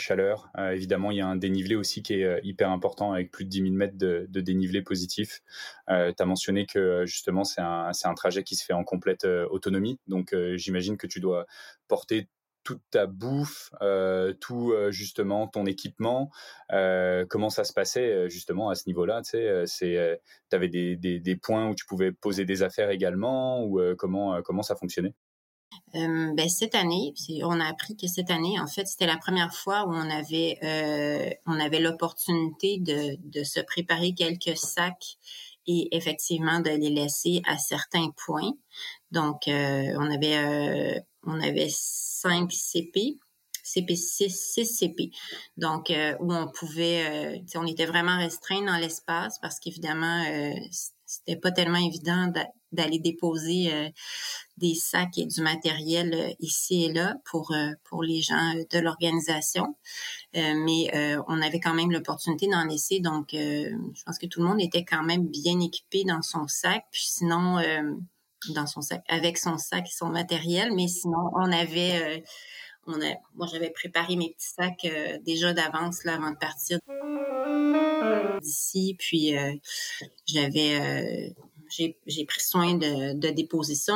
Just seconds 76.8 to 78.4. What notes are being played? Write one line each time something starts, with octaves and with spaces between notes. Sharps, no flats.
C#4
D4
C#4
C4
D4
D#4
A3
G#3
G3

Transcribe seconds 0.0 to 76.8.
chaleur. évidemment, il y a un dénivelé aussi qui est hyper important avec plus de 10 000 mètres de, de dénivelé positif. Euh, tu as mentionné que justement c'est un c'est un trajet qui se fait en complète autonomie. Donc j'imagine que tu dois porter toute ta bouffe, euh, tout euh, justement ton équipement, euh, comment ça se passait euh, justement à ce niveau-là, tu sais, euh, c'est, t'avais des, des, des, points où tu pouvais poser des affaires également ou comment comment ça fonctionnait? Ben cette année, on a appris que cette année, en fait, c'était la première fois où on avait on avait l'opportunité de, de se préparer quelques sacs et effectivement de les laisser à certains points. Donc, on avait on avait 5 CP, CP 6, CP. Donc euh, où on pouvait, euh, on était vraiment restreint dans l'espace parce qu'évidemment euh, c'était pas tellement évident d'aller déposer des sacs et du matériel ici et là pour pour les gens de l'organisation. mais on avait quand même l'opportunité d'en laisser. Donc je pense que tout le monde était quand même bien équipé dans son sac. Puis sinon dans son sac, avec son sac et son matériel, mais sinon on avait euh, on a, moi j'avais préparé mes petits sacs euh, déjà d'avance là avant de partir